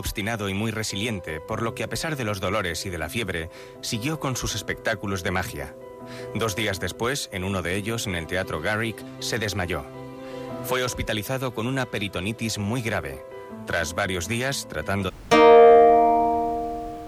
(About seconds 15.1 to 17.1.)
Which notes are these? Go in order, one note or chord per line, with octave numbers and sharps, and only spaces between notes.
A#3 D#4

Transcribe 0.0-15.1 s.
obstinado y muy resiliente, por lo que a pesar de los dolores y de la fiebre, siguió con sus espectáculos de magia. Dos días después, en uno de ellos, en el Teatro Garrick, se desmayó. Fue hospitalizado con una peritonitis muy grave. Tras varios días, tratando